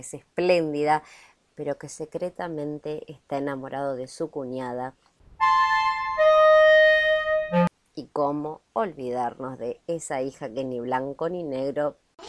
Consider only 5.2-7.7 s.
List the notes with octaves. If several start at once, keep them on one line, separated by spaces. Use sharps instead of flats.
A5 C6
D#5
F3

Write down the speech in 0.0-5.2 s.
es espléndida, pero que secretamente está enamorado de su cuñada.